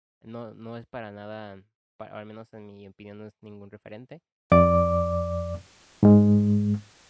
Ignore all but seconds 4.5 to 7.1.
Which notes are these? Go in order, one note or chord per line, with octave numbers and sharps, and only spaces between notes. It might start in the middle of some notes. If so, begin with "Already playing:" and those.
F2 D5 D6
G#2 G#3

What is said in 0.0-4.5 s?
no, no es para nada, al menos en mi opinión no es ningún referente.